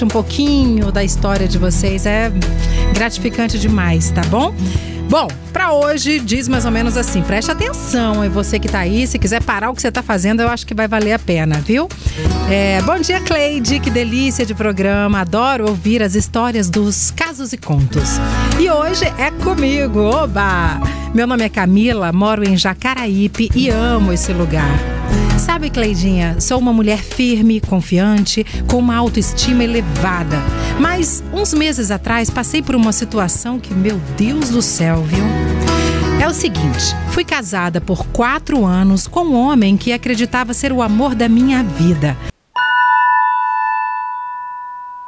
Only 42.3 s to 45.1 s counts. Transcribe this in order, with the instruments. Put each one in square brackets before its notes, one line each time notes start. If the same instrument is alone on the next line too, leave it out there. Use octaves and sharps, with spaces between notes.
[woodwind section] A5 [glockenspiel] B5 F#6